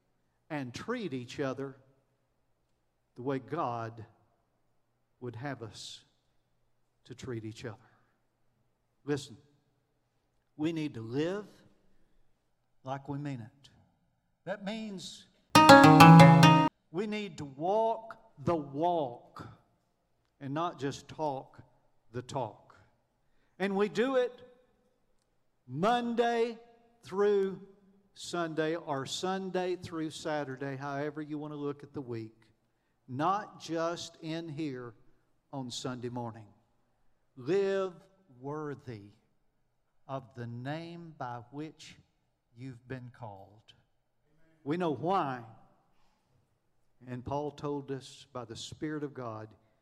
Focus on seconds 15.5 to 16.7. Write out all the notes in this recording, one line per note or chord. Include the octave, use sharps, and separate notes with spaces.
D#4
C#4
D#3
E3
C#3
D#4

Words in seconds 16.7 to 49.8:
we need to walk the walk and not just talk the talk. And we do it Monday through Sunday or Sunday through Saturday, however you want to look at the week, not just in here on Sunday morning. Live worthy of the name by which you've been called. We know why. And Paul told us by the Spirit of God,